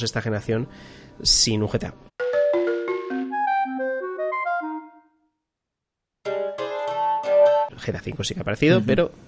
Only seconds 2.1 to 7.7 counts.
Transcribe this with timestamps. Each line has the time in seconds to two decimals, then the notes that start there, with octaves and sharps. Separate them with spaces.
2.20 B4
2.33 D5
2.53 F4
2.67 A#4
2.88 F#4
3.10 C4
3.32 G#5
3.47 G5
3.66 C4
3.79 C5
4.01 F#4
4.18 D#5
4.32 C6
4.46 F5
4.62 D#4
6.25 G3 G#3
6.58 D4 E4 G#4 C5
6.87 E3 A3
7.23 D#3 G3 B3 D4
7.45 A3 G5